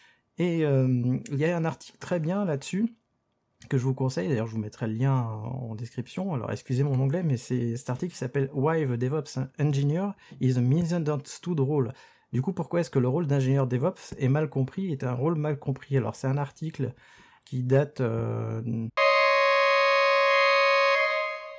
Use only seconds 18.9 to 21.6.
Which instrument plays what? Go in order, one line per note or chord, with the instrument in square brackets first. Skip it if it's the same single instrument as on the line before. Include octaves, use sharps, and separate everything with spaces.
[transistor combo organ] C#5 D#5 C6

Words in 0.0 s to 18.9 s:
Et euh, il y a un article très bien là-dessus que je vous conseille. D'ailleurs, je vous mettrai le lien en description. Alors, excusez mon anglais, mais c'est cet article qui s'appelle Why the DevOps Engineer is a Misunderstood Role. Du coup, pourquoi est-ce que le rôle d'ingénieur DevOps est mal compris, est un rôle mal compris? Alors, c'est un article qui date euh,